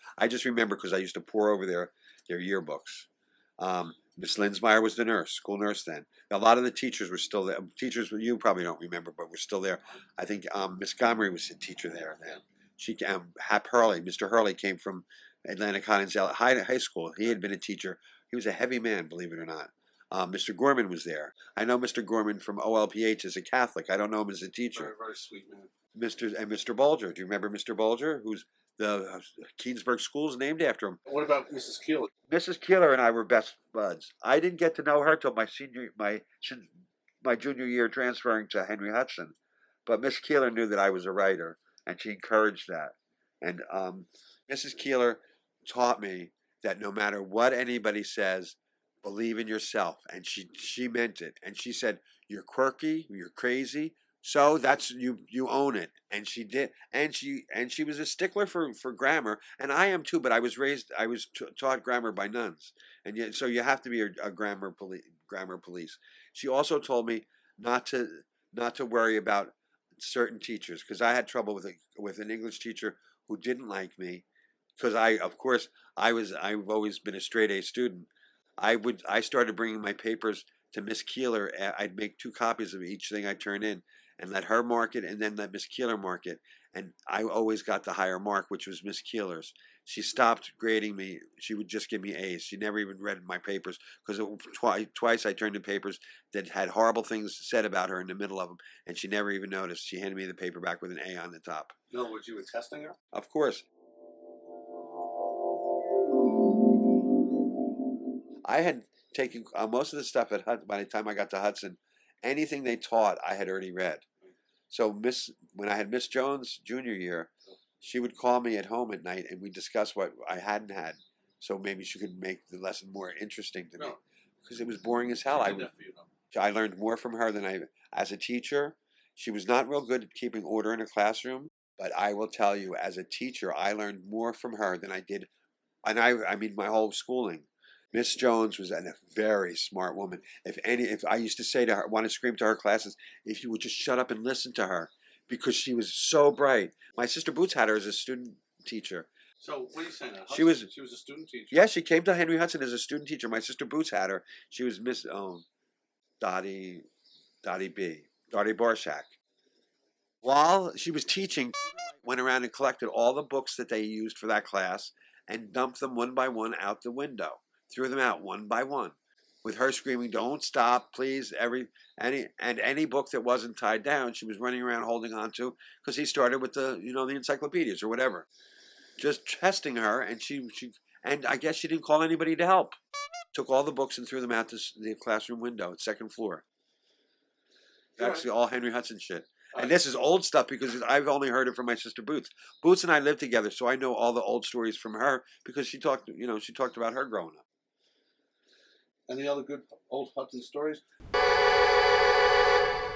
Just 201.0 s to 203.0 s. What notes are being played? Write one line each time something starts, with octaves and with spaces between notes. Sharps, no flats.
G#4 A4 B4 C#5 F#5 D6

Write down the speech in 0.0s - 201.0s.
I just remember because I used to pour over their, their yearbooks. Um, Miss Linsmeyer was the nurse, school nurse then. A lot of the teachers were still there. Teachers you probably don't remember, but were still there. I think um, Miss Gomery was a teacher there then. She um, Hap Hurley, Mr. Hurley came from Atlantic Highlands High, High School. He had been a teacher he was a heavy man, believe it or not. Um, Mr. Gorman was there. I know Mr. Gorman from OLPH as a Catholic. I don't know him as a teacher. Very, very sweet man. Mr. and Mr. Bulger. Do you remember Mr. Bulger, who's the uh, Keansburg School is named after him? What about Mrs. Keeler? Mrs. Keeler and I were best buds. I didn't get to know her till my senior my my junior year transferring to Henry Hudson, but Miss Keeler knew that I was a writer, and she encouraged that. And um, Mrs. Keeler taught me that no matter what anybody says, believe in yourself. And she she meant it. And she said, You're quirky, you're crazy. So that's you you own it. And she did and she and she was a stickler for for grammar and I am too, but I was raised I was t- taught grammar by nuns. And yet so you have to be a, a grammar police grammar police. She also told me not to not to worry about certain teachers because I had trouble with a, with an English teacher who didn't like me because I, of course, I was I've always been a straight A student. I would I started bringing my papers to Miss Keeler. I'd make two copies of each thing I turn in and let her mark it, and then let Miss Keeler mark it. And I always got the higher mark, which was Miss Keeler's. She stopped grading me. She would just give me A's. She never even read my papers because twi- twice I turned in papers that had horrible things said about her in the middle of them, and she never even noticed. She handed me the paper back with an A on the top. No, would you were testing her? Of course. I had taken uh, most of the stuff at Hudson. By the time I got to Hudson, anything they taught, I had already read. So Miss, when I had Miss Jones junior year, she would call me at home at night and we discuss what I hadn't had. So maybe she could make the lesson more interesting to me because it was boring as hell. I I learned more from her than I as a teacher. She was not real good at keeping order in a classroom, but I will tell you, as a teacher, I learned more from her than I did, and I I mean my whole schooling. Miss Jones was a very smart woman. If any, if I used to say to her, want to scream to her classes, if you would just shut up and listen to her, because she was so bright. My sister Boots had her as a student teacher. So what are you saying? She was she was a student teacher. Yeah, she came to Henry Hudson as a student teacher. My sister Boots had her. She was Miss um, Dottie Dottie B. Dottie Borshak. While she was teaching, went around and collected all the books that they used for that class and dumped them one by one out the window threw them out one by one with her screaming, "Don't stop, please!" Every any and any book that wasn't tied down, she was running around holding on to because he started with the you know the encyclopedias or whatever, just testing her, and she she and I guess she didn't call anybody to help. Took all the books and threw them out the, the classroom window, second floor. Actually, all Henry Hudson shit. And this is old stuff because I've only heard it from my sister Boots. Boots and I lived together, so I know all the old stories from her because she talked, you know, she talked about her growing up. Any other good old Hudson stories?